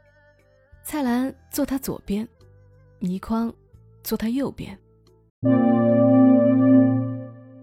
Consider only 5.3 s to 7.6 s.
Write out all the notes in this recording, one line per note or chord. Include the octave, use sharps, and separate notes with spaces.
A#2 C4 D5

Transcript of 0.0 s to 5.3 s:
蔡澜坐他左边，倪匡坐他右边。